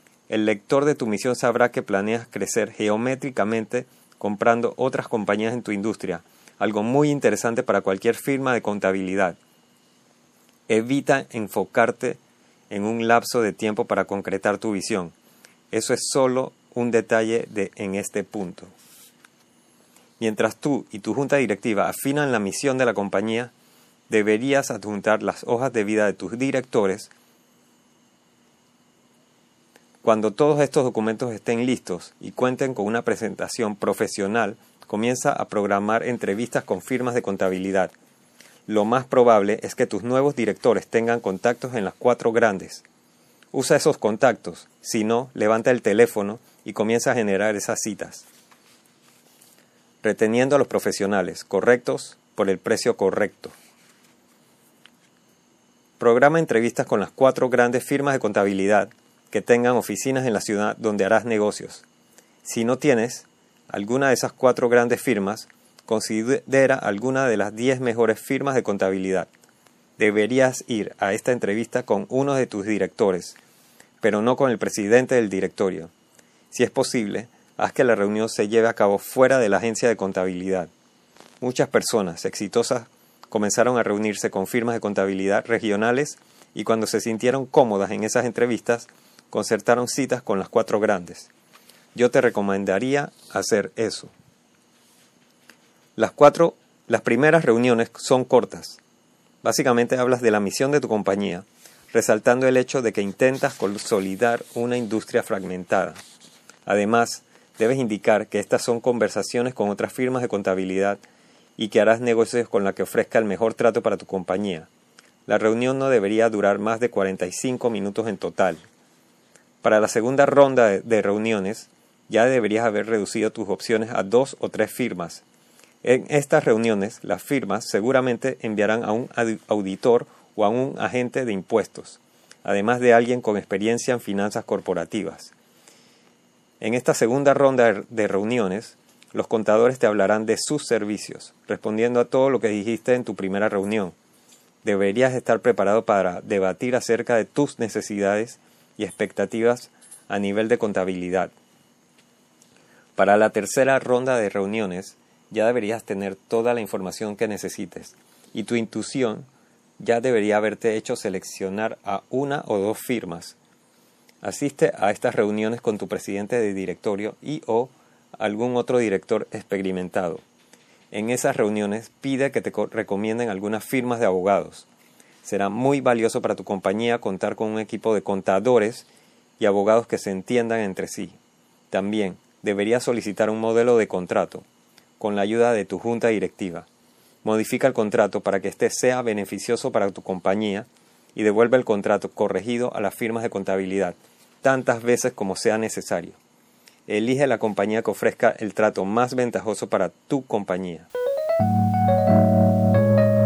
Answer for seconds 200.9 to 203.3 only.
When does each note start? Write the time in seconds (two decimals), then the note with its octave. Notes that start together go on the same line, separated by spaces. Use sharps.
200.95 B4
201.06 C#5
201.17 D#5
201.29 E5
201.39 G#2 F#3 A3 F#5
201.74 F#5
201.88 C#5
201.98 D#5
202.07 G#2 F#3 A3 E5
202.74 A2 G#3 C#5
202.98 D#5